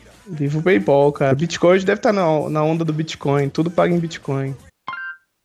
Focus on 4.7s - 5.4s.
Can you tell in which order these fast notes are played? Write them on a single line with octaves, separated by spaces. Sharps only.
C6 F6 G6